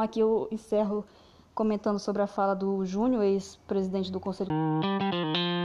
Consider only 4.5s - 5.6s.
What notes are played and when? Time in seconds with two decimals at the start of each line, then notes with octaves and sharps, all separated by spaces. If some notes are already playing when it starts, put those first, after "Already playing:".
Already playing: D#3
4.83 G3
5.01 G3
5.12 F3
5.23 D#3
5.34 F3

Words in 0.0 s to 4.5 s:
aqui eu encerro comentando sobre a fala do Júnior, ex-presidente do Conselho